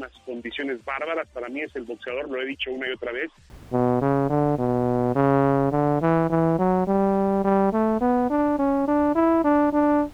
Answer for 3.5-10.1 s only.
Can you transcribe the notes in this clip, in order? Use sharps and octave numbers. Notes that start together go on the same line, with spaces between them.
B2
C#3
D3
B2
C#3
D3
E3
E3
F#3
G3
G3
A3
B3
D4
C#4
D4
E4
D4
D4